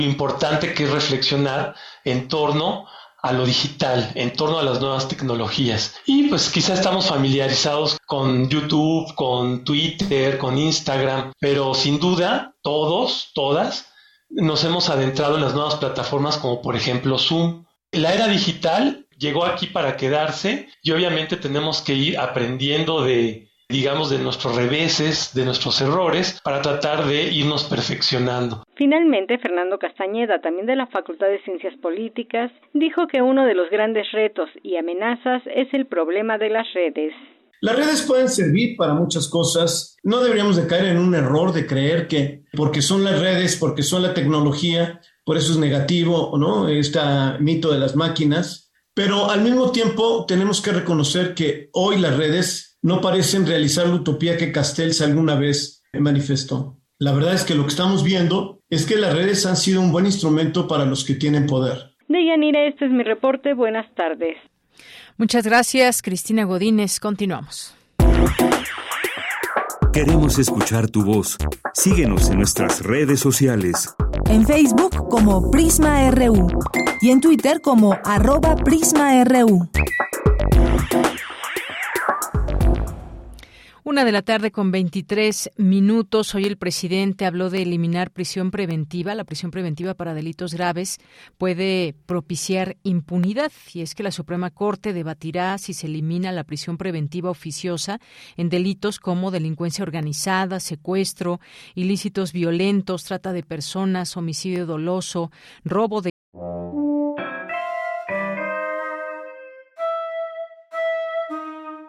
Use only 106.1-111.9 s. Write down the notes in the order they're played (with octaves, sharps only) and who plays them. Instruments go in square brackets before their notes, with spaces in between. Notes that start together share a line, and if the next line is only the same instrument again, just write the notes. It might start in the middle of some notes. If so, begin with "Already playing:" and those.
[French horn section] F2
D4
[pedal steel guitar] F#3 C4 E4
[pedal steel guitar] E5 C6 [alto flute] F5
[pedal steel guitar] E3 G3 B4 [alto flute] D5
[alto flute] D#4 [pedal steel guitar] C5
[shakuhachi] E5
E5
D#4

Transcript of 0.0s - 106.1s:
importante que es reflexionar en torno a lo digital, en torno a las nuevas tecnologías. Y pues quizá estamos familiarizados con YouTube, con Twitter, con Instagram, pero sin duda todos, todas, nos hemos adentrado en las nuevas plataformas como por ejemplo Zoom. La era digital llegó aquí para quedarse y obviamente tenemos que ir aprendiendo de digamos, de nuestros reveses, de nuestros errores, para tratar de irnos perfeccionando. Finalmente, Fernando Castañeda, también de la Facultad de Ciencias Políticas, dijo que uno de los grandes retos y amenazas es el problema de las redes. Las redes pueden servir para muchas cosas. No deberíamos de caer en un error de creer que porque son las redes, porque son la tecnología, por eso es negativo, ¿no? Este mito de las máquinas. Pero al mismo tiempo tenemos que reconocer que hoy las redes no parecen realizar la utopía que Castells alguna vez manifestó. La verdad es que lo que estamos viendo es que las redes han sido un buen instrumento para los que tienen poder. Deyanira, este es mi reporte. Buenas tardes. Muchas gracias, Cristina Godínez. Continuamos. Queremos escuchar tu voz. Síguenos en nuestras redes sociales. En Facebook como Prisma RU y en Twitter como arroba PrismaRU. Una de la tarde con 23 minutos. Hoy el presidente habló de eliminar prisión preventiva. La prisión preventiva para delitos graves puede propiciar impunidad y es que la Suprema Corte debatirá si se elimina la prisión preventiva oficiosa en delitos como delincuencia organizada, secuestro, ilícitos violentos, trata de personas, homicidio doloso, robo de